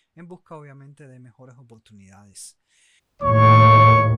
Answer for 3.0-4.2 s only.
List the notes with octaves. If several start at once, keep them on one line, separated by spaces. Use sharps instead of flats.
D#2 A2 C#5 C#6